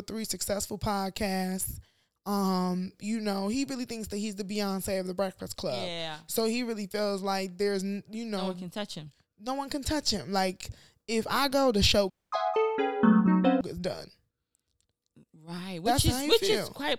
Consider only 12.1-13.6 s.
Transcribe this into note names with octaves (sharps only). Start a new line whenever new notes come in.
E5 F#5 G#5 C6 D#6
A4 A5 D#6
C#4 G#4 B4 G5
F#3 G#3 A3 B3
F#3 D#4
C4 C#4 B4 C5 F5 F#5